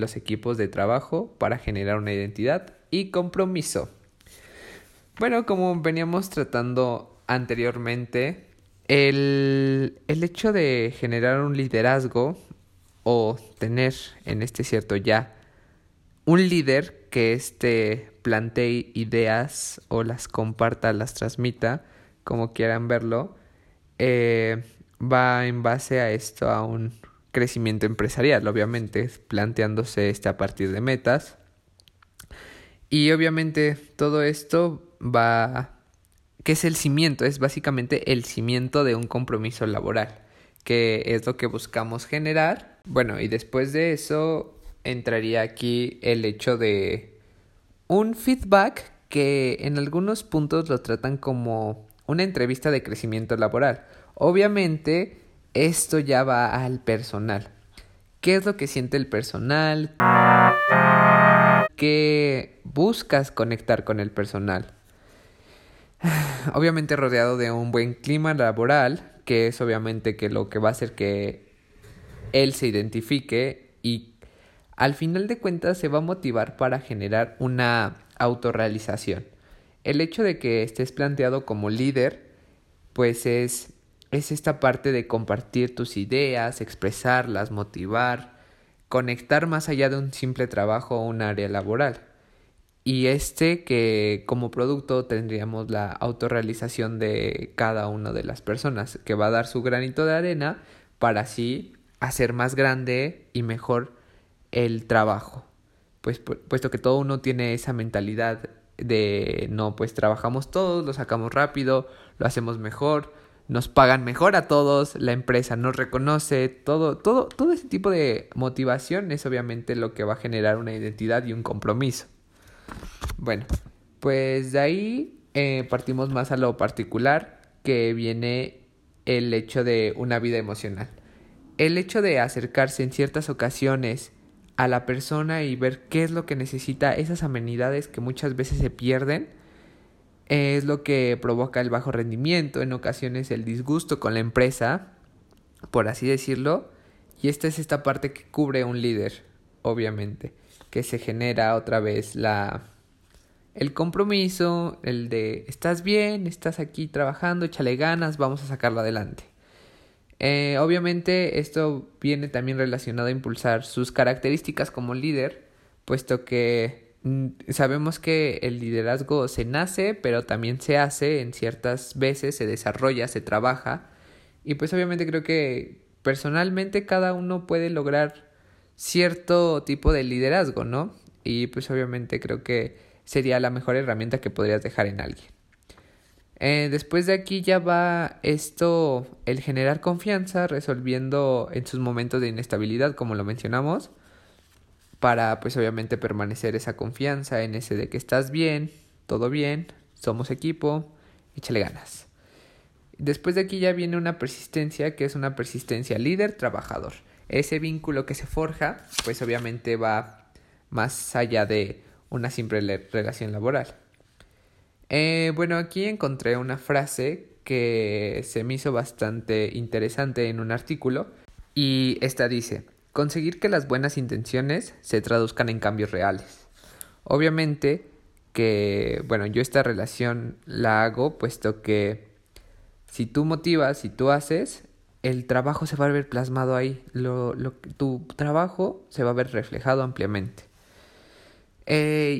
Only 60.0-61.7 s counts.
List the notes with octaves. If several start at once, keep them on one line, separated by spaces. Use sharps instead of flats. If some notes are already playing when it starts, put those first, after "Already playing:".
Already playing: B2 F#3 A#3
D5
C3 F3 G#3 D#5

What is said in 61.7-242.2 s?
¿Qué buscas conectar con el personal? Obviamente rodeado de un buen clima laboral, que es obviamente que lo que va a hacer que él se identifique y al final de cuentas se va a motivar para generar una autorrealización. El hecho de que estés planteado como líder pues es, es esta parte de compartir tus ideas, expresarlas, motivar, conectar más allá de un simple trabajo o un área laboral. Y este que como producto tendríamos la autorrealización de cada una de las personas, que va a dar su granito de arena para así hacer más grande y mejor el trabajo. Pues puesto que todo uno tiene esa mentalidad de no, pues trabajamos todos, lo sacamos rápido, lo hacemos mejor, nos pagan mejor a todos, la empresa nos reconoce, todo, todo, todo ese tipo de motivación es obviamente lo que va a generar una identidad y un compromiso. Bueno, pues de ahí eh, partimos más a lo particular, que viene el hecho de una vida emocional. El hecho de acercarse en ciertas ocasiones a la persona y ver qué es lo que necesita, esas amenidades que muchas veces se pierden, es lo que provoca el bajo rendimiento, en ocasiones el disgusto con la empresa, por así decirlo, y esta es esta parte que cubre un líder, obviamente, que se genera otra vez la el compromiso, el de estás bien, estás aquí trabajando, échale ganas, vamos a sacarlo adelante. Eh, obviamente esto viene también relacionado a impulsar sus características como líder, puesto que mm, sabemos que el liderazgo se nace, pero también se hace en ciertas veces, se desarrolla, se trabaja. Y pues obviamente creo que personalmente cada uno puede lograr cierto tipo de liderazgo, ¿no? Y pues obviamente creo que sería la mejor herramienta que podrías dejar en alguien. Eh, después de aquí ya va esto, el generar confianza, resolviendo en sus momentos de inestabilidad, como lo mencionamos, para pues obviamente permanecer esa confianza en ese de que estás bien, todo bien, somos equipo, échale ganas. Después de aquí ya viene una persistencia que es una persistencia líder-trabajador. Ese vínculo que se forja, pues obviamente va más allá de una simple relación laboral. Eh, bueno, aquí encontré una frase que se me hizo bastante interesante en un artículo y esta dice, conseguir que las buenas intenciones se traduzcan en cambios reales. Obviamente que, bueno, yo esta relación la hago puesto que si tú motivas, si tú haces, el trabajo se va a ver plasmado ahí, lo, tu trabajo se va a ver reflejado ampliamente. Eh,